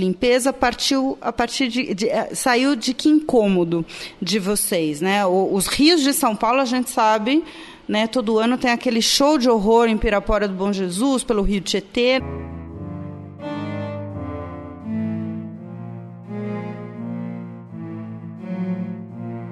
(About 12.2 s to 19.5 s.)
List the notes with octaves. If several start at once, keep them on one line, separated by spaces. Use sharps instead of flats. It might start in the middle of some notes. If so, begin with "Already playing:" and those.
Already playing: E2 C#3 E3
G2 D3 F3
G#2 D#3 D4
F2 D3 F3
G#2 E3 A3
A#2 F3
A#2 F3 G#3
A#2 F3
A2 E3
A2 F3 F#3
A#2 F3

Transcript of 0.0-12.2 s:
limpeza partiu a partir de, de eh, saiu de que incômodo de vocês, né? Os rios de São Paulo a gente sabe né? Todo ano tem aquele show de horror em Pirapora do Bom Jesus, pelo Rio Tietê,